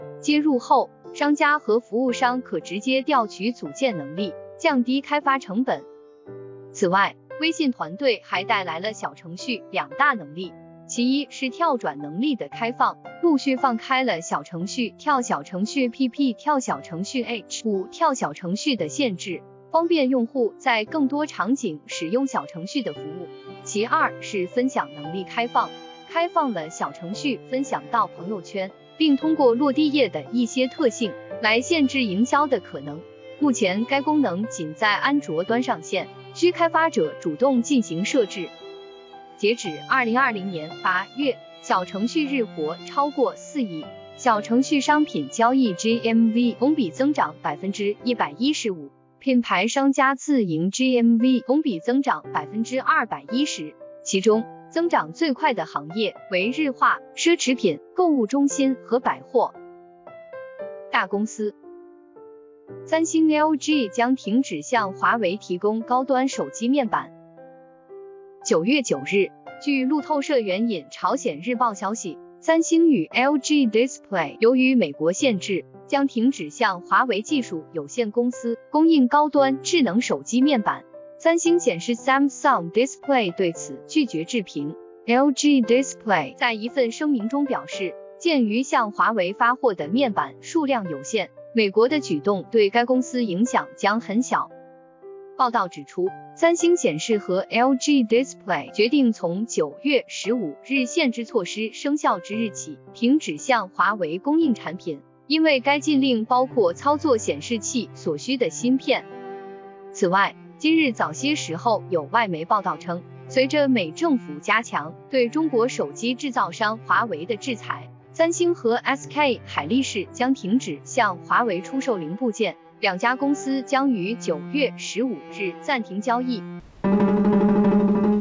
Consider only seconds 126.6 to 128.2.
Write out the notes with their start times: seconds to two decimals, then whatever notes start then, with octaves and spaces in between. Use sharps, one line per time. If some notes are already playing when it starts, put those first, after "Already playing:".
126.84 G3
126.92 G#3
127.00 G3
127.08 G#3
127.17 G3
127.25 G#3
127.32 G3
127.40 G#3
127.48 G3
127.55 G#3
127.64 G3
127.71 G#3
127.79 G3
127.88 G#3
127.95 G3
128.04 G#3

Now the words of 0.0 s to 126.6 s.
接入后。商家和服务商可直接调取组件能力，降低开发成本。此外，微信团队还带来了小程序两大能力，其一是跳转能力的开放，陆续放开了小程序跳小程序 PP 跳小程序 H 五跳小程序的限制，方便用户在更多场景使用小程序的服务。其二是分享能力开放，开放了小程序分享到朋友圈。并通过落地页的一些特性来限制营销的可能。目前该功能仅在安卓端上线，需开发者主动进行设置。截止二零二零年八月，小程序日活超过四亿，小程序商品交易 GMV 同比增长百分之一百一十五，品牌商家自营 GMV 同比增长百分之二百一十，其中。增长最快的行业为日化、奢侈品、购物中心和百货。大公司，三星、LG 将停止向华为提供高端手机面板。九月九日，据路透社援引朝鲜日报消息，三星与 LG Display 由于美国限制，将停止向华为技术有限公司供应高端智能手机面板。三星显示 Samsung Display 对此拒绝置评。LG Display 在一份声明中表示，鉴于向华为发货的面板数量有限，美国的举动对该公司影响将很小。报道指出，三星显示和 LG Display 决定从九月十五日限制措施生效之日起停止向华为供应产品，因为该禁令包括操作显示器所需的芯片。此外，今日早些时候，有外媒报道称，随着美政府加强对中国手机制造商华为的制裁，三星和 SK 海力士将停止向华为出售零部件，两家公司将于九月十五日暂停交易。